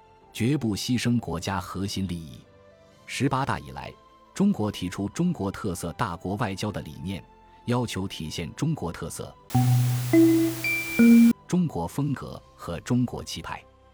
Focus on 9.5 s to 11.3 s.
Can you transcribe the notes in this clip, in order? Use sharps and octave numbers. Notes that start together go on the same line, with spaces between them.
B2
E4
D7
A#3